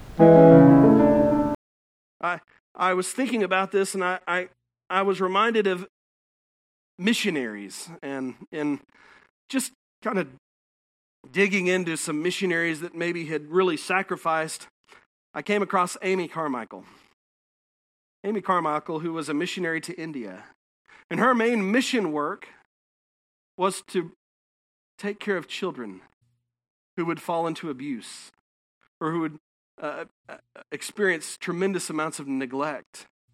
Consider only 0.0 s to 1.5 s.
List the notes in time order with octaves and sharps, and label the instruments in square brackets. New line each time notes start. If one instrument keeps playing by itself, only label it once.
[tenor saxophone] E3 [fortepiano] G#3
[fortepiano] C#4
C#3
E4
A3
D4
D4
D4